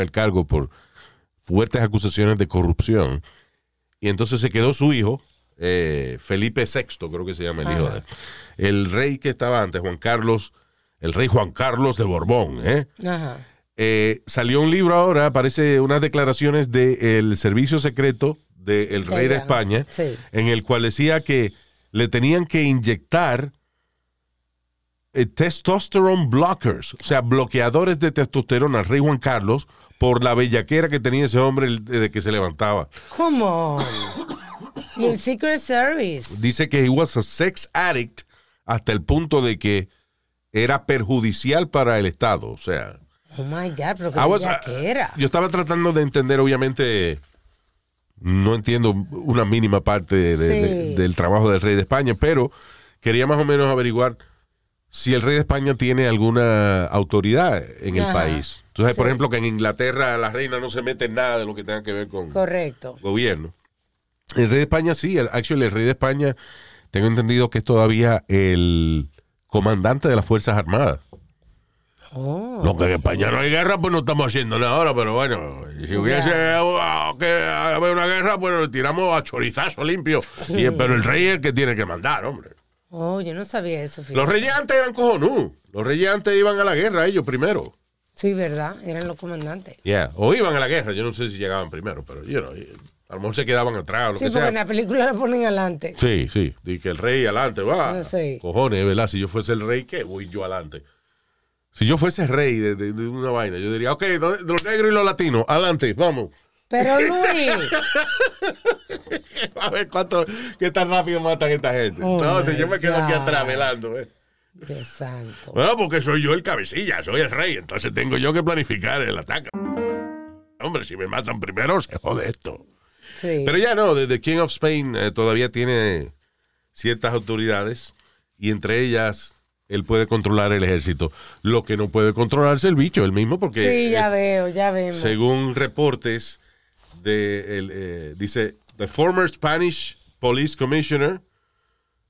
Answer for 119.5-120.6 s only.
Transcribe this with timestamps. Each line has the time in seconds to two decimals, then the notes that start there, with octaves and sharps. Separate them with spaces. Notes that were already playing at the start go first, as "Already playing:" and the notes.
119.54 G3
119.65 D4
119.77 A#3
119.88 D#4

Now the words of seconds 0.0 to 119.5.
al cargo por fuertes acusaciones de corrupción. Y entonces se quedó su hijo, eh, Felipe VI, creo que se llama el hijo de él. El rey que estaba antes, Juan Carlos, el rey Juan Carlos de Borbón, ¿eh? Ajá. Eh, salió un libro ahora, aparece unas declaraciones del servicio secreto del De rey de España, sí. en el cual decía que le tenían que inyectar eh, testosterone blockers, o sea, bloqueadores de testosterona al rey Juan Carlos por la bellaquera que tenía ese hombre desde que se levantaba. Y el Secret Service. Dice que he was a sex addict hasta el punto de que era perjudicial para el Estado, o sea... Oh my God, pero I was- qué era. Yo estaba tratando de entender, obviamente, no entiendo una mínima parte de- de- Sí. del trabajo del rey de España, pero quería más o menos averiguar si el rey de España tiene alguna autoridad en el país. Entonces, por ejemplo, que en Inglaterra la reina no se mete en nada de lo que tenga que ver con Correcto. gobierno. El rey de España sí, el, actually, el rey de España, tengo entendido que es todavía el comandante de las Fuerzas Armadas. Oh. No, que en España no hay guerra, pues no estamos haciendo nada ahora, pero bueno, si hubiese que haber una guerra, pues le tiramos a chorizazo limpio. Y- pero el rey es el que tiene que mandar, hombre. Oh, yo no sabía eso. fíjate. Los reyes antes eran cojonú. Los reyes antes iban a la guerra ellos primero. Sí, ¿verdad? Eran los comandantes. Yeah. O iban a la guerra, yo no sé si llegaban primero, pero you know, a lo mejor se quedaban atrás lo Sí, que porque sea. en la película lo ponen adelante. Sí, sí. Y que el rey adelante, va. Sé. Cojones, ¿verdad? Si yo fuese el rey, ¿qué voy yo adelante? Si yo fuese rey de, de- de una vaina, yo diría, ok, ¿dónde- los negros y los latinos, adelante, vamos. Pero Luis, A ver cuánto, qué tan rápido matan esta gente. Oh, Entonces yo me quedo aquí atrás velando. ¿eh? Dios santo. Bueno, porque soy yo el cabecilla, soy el rey. Entonces tengo yo que planificar el ataque.